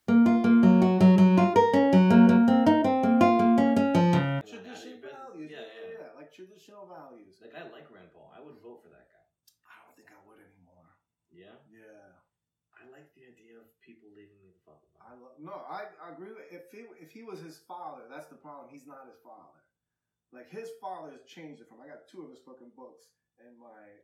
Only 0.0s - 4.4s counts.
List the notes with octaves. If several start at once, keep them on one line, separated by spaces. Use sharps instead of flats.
A#3
F4
A#3
F#3
F#4
F#3
F#3
F4
A#4
C#4
F#3
A#3
A#3
C4
D#4
C4
A#3
F4
A#3
C#4
C#4
F3
C#3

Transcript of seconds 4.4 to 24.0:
of traditional your business. values. Yeah, yeah. like traditional values. Like I like Rand Paul. I would vote for that guy. I don't think I would anymore. Yeah, Yeah, I like the idea of people leaving me the fuck alone. I love. No, I, I agree. With, if he if he was his father, that's the problem. He's not his father. Like his father has changed it from. I got two of his fucking books in my